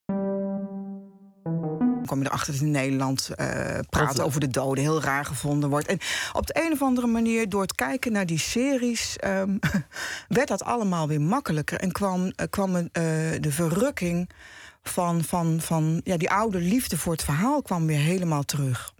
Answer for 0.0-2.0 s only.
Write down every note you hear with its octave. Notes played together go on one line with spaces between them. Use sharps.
G3
E3
D#3
B3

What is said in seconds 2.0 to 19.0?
kom je erachter dat in Nederland uh, praten over de doden heel raar gevonden wordt. En op de een of andere manier, door het kijken naar die series, um, werd dat allemaal weer makkelijker. En kwam, uh, kwam uh, de verrukking van, van, van ja, die oude liefde voor het verhaal kwam weer helemaal terug.